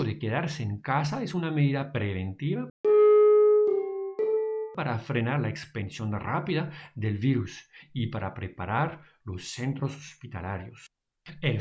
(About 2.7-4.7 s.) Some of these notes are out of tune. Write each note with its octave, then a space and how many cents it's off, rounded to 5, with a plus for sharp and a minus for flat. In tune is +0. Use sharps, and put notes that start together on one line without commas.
G#4 +25
G4 -15
A4 -15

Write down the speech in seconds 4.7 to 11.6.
para frenar la expansión rápida del virus y para preparar los centros hospitalarios. El